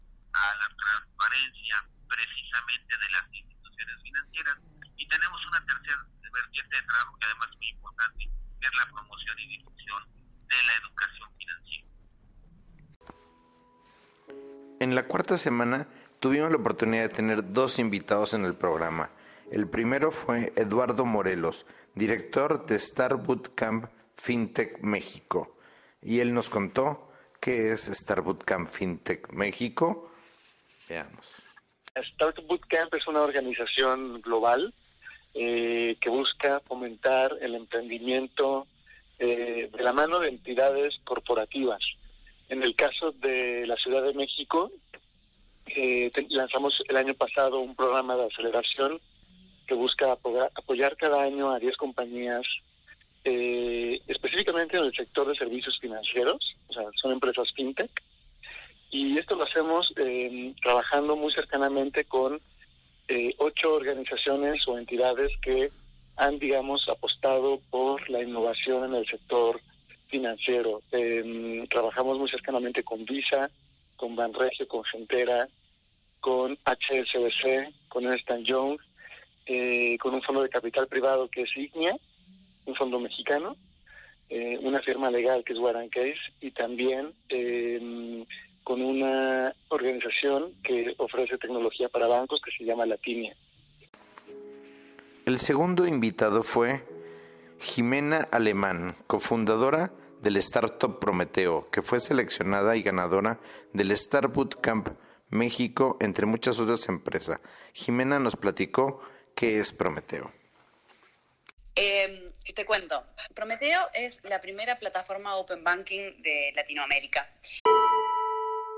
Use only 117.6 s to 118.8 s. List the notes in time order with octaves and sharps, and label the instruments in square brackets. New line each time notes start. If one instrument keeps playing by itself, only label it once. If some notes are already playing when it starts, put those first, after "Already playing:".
[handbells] A4 B5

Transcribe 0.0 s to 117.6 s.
a la transparencia precisamente de las instituciones financieras. Y tenemos una tercera vertiente de trabajo que además es muy importante, que es la promoción y difusión de la educación financiera. En la cuarta semana tuvimos la oportunidad de tener dos invitados en el programa. El primero fue Eduardo Morelos, director de Star Bootcamp FinTech México. Y él nos contó qué es Star Bootcamp FinTech México. Veamos. Start es una organización global eh, que busca fomentar el emprendimiento eh, de la mano de entidades corporativas. En el caso de la Ciudad de México, eh, lanzamos el año pasado un programa de aceleración que busca apoyar, cada año a 10 compañías, eh, específicamente en el sector de servicios financieros, o sea, son empresas fintech, y esto lo hacemos eh, trabajando muy cercanamente con eh, ocho organizaciones o entidades que han, digamos, apostado por la innovación en el sector financiero. Eh, trabajamos muy cercanamente con Visa, con Banregio, con Gentera, con HSBC, con Ernst Young, eh, con un fondo de capital privado que es Ignia, un fondo mexicano, eh, una firma legal que es Warren Case y también eh, con una organización que ofrece tecnología para bancos que se llama Latinia. El segundo invitado fue Jimena Alemán, cofundadora del startup Prometeo, que fue seleccionada y ganadora del Star Bootcamp México, entre muchas otras empresas. Jimena nos platicó qué es Prometeo. Eh, te cuento, Prometeo es la primera plataforma Open Banking de Latinoamérica.